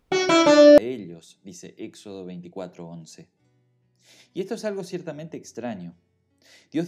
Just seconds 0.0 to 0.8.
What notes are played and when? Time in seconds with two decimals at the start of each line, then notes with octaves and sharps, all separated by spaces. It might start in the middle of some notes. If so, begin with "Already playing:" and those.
0.12 F#4
0.29 E4
0.46 D4